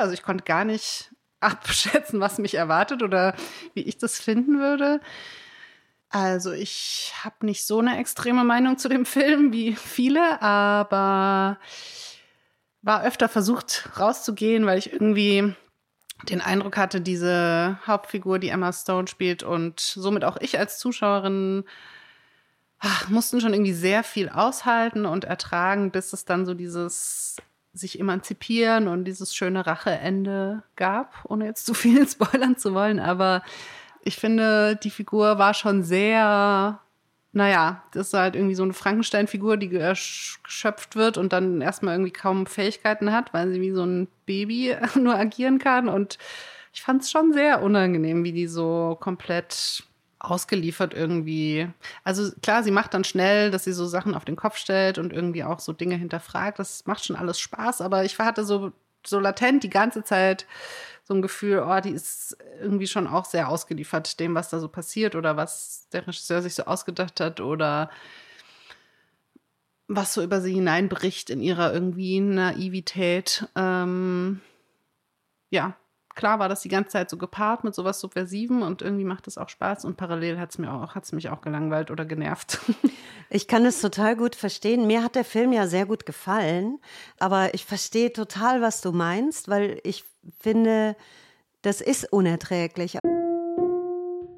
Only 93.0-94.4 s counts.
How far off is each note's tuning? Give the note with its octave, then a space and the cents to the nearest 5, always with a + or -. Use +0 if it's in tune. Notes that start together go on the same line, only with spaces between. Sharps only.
F4 -45
F4 +30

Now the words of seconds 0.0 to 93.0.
Also ich konnte gar nicht abschätzen, was mich erwartet oder wie ich das finden würde. Also ich habe nicht so eine extreme Meinung zu dem Film wie viele, aber war öfter versucht rauszugehen, weil ich irgendwie den Eindruck hatte, diese Hauptfigur, die Emma Stone spielt und somit auch ich als Zuschauerin ach, mussten schon irgendwie sehr viel aushalten und ertragen, bis es dann so dieses sich emanzipieren und dieses schöne Racheende gab, ohne jetzt zu viel spoilern zu wollen. Aber ich finde, die Figur war schon sehr, naja, das ist halt irgendwie so eine Frankenstein-Figur, die geschöpft wird und dann erstmal irgendwie kaum Fähigkeiten hat, weil sie wie so ein Baby nur agieren kann. Und ich fand es schon sehr unangenehm, wie die so komplett ausgeliefert irgendwie. Also klar, sie macht dann schnell, dass sie so Sachen auf den Kopf stellt und irgendwie auch so Dinge hinterfragt. Das macht schon alles Spaß, aber ich hatte so, so latent die ganze Zeit so ein Gefühl, oh, die ist irgendwie schon auch sehr ausgeliefert dem, was da so passiert oder was der Regisseur sich so ausgedacht hat oder was so über sie hineinbricht in ihrer irgendwie Naivität. Ähm, ja, klar war das die ganze Zeit so gepaart mit sowas Subversiven und irgendwie macht es auch Spaß und parallel hat es mir auch, hat's mich auch gelangweilt oder genervt. Ich kann es total gut verstehen. Mir hat der Film ja sehr gut gefallen, aber ich verstehe total, was du meinst, weil ich finde, das ist unerträglich.